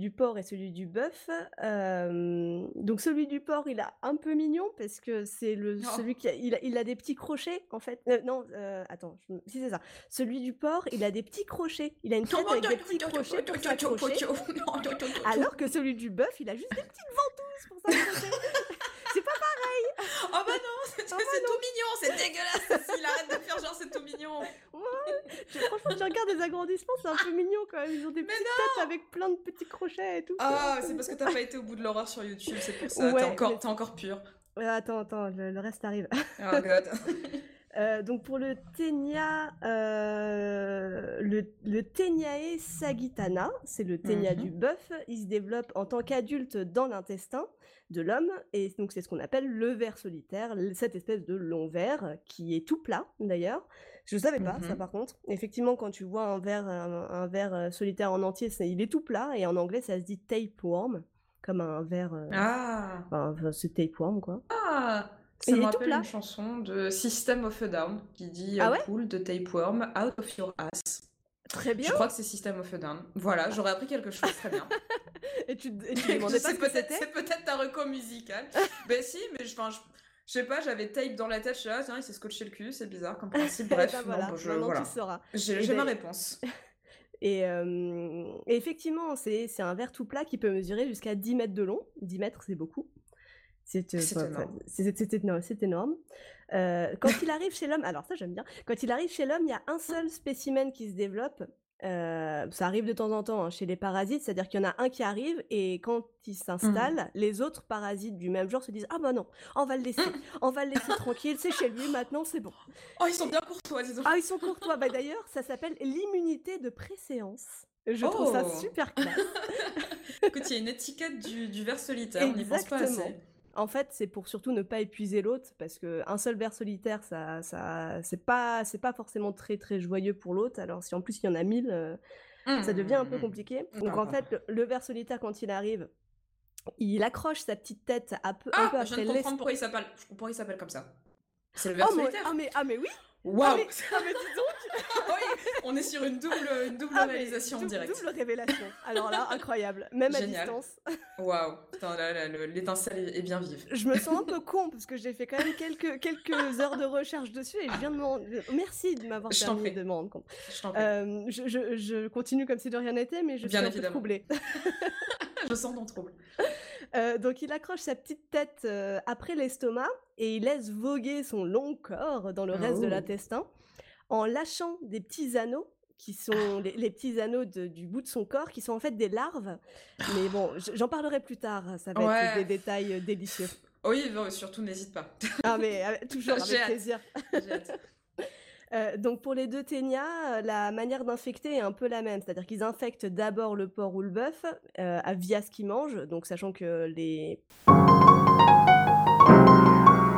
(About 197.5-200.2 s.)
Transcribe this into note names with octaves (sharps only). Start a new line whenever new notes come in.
G#1 F#2 C#3 F#3 C#6
C6
C6
C#6
C6
A#5
G#5
F#5
G#5
A#5
C#6
C#2 C3 F#3 C4 D#4 C6
C6
C6
C#6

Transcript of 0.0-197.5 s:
du porc et celui du bœuf. Euh, donc celui du porc, il a un peu mignon parce que c'est le Oh. celui qui a, il a, il a des petits crochets en fait. Euh, non, euh, attends, je- si c'est ça. Celui du porc, il a des petits crochets. Il a une tête avec des petits crochets pour s'accrocher. Alors que celui du bœuf, il a juste des petites ventouses pour s'accrocher. Oh bah non, c'est Oh bah tout mignon, c'est dégueulasse. S'il arrête de faire genre c'est tout mignon. Je- Franchement, je regarde des agrandissements, c'est un peu mignon quand même. Ils ont des Mais petites têtes avec plein de petits crochets et tout. Ah, c'est parce que t'as pas été au bout de l'horreur sur YouTube, c'est pour ça. Ouais, t'es encore, mais- t'es encore pur. Ouais, attends, attends, le, le reste arrive. Oh god. Euh, donc pour le Ténia, euh, le, le Téniae sagittana, c'est le Ténia Mhm. du bœuf, il se développe en tant qu'adulte dans l'intestin de l'homme, et donc c'est ce qu'on appelle le ver solitaire, cette espèce de long ver qui est tout plat d'ailleurs. Je savais pas Mhm. ça par contre. Effectivement, quand tu vois un ver, un, un ver euh, solitaire en entier, il est tout plat, et en anglais ça se dit tapeworm, comme un ver, euh, Ah. enfin, c'est tapeworm quoi. Ah. Ça me rappelle une chanson de System of a Down qui dit Ah euh, ouais Pull the tapeworm out of your ass. Très bien. Je crois que c'est System of a Down. Voilà, j'aurais appris quelque chose très bien. Et tu, et tu demandais pas c'est ce que peut-être, c'était c'est peut-être ta reco musicale. ben si, mais je, je, je sais pas, j'avais tape dans la tête, je suis là, tiens, il s'est scotché le cul, c'est bizarre comme principe. Bref, Eh ben non, voilà, bon, je- voilà. tu sauras. J'ai, j'ai ma ben- réponse. Et, euh, et effectivement, c'est un verre tout plat qui peut mesurer jusqu'à 10 mètres de long. 10 mètres, c'est beaucoup. C'est euh, énorme. c'est- énorme. Euh, quand il arrive chez l'homme, alors ça j'aime bien, quand il arrive chez l'homme, il y a un seul spécimen qui se développe. Euh, ça arrive de temps en temps hein, chez les parasites, c'est-à-dire qu'il y en a un qui arrive et quand il s'installe, les autres parasites du même genre se disent ah bah non, on va le laisser, on va le laisser tranquille, c'est chez lui maintenant, c'est bon. Oh, ils sont bien courtois, dis donc. Ah, ils sont courtois. Bah, d'ailleurs, ça s'appelle l'immunité de préséance. Je trouve ça Oh. super classe. Écoute, il y a une étiquette du, du verre solitaire, on n'y pense pas assez. En fait, c'est pour surtout ne pas épuiser l'autre, parce que un seul ver solitaire, ça, ça, c'est pas, c'est pas forcément très très joyeux pour l'autre. Alors si en plus il y en a mille, euh, ça devient un peu compliqué. Donc en fait, le, le ver solitaire quand il arrive, il accroche sa petite tête un peu, un peu Ah, je après comprendre l'espace. pourquoi il s'appelle, je comprends pourquoi il s'appelle comme ça. C'est le verre Oh, solitaire. ah mais ah mais oui, Waouh Ah, mais, ah, mais dis donc Oui, on est sur une double, une double Ah, réalisation dou- directe. Double révélation. Alors là, incroyable. Même à distance. Waouh, l'étincelle est bien vive. Je me sens un peu con parce que j'ai fait quand même quelques, quelques heures de recherche dessus et je viens de m'en... Merci de m'avoir permis de m'en rendre compte. Je t'en prie. Euh, je, je, je continue comme si de rien n'était, mais je Bien suis un peu troublée. Sens trouble. Euh, donc il accroche sa petite tête euh, après l'estomac et il laisse voguer son long corps dans le reste de Oh. l'intestin en lâchant des petits anneaux qui sont les, les petits anneaux de- du bout de son corps qui sont en fait des larves. Mais bon, j'en parlerai plus tard, ça va être des détails euh, délicieux. Oui, surtout n'hésite pas. Ah mais euh, toujours avec hâte. plaisir. J'ai hâte. Euh, donc pour les deux ténias, euh, la manière d'infecter est un peu la même, c'est-à-dire qu'ils infectent d'abord le porc ou le bœuf euh, à- via ce qu'ils mangent, donc sachant que les,